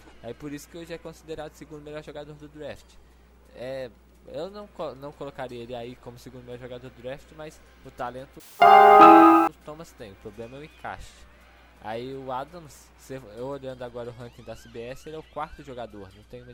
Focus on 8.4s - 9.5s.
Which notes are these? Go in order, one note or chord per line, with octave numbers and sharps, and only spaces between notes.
G#3 G4 G#4 F5
E4 D#6 E6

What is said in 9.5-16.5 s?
o Thomas tem. O problema é o encaixe. Aí o Adams, eu olhando agora o ranking da CBS, ele é o quarto jogador, não tem uma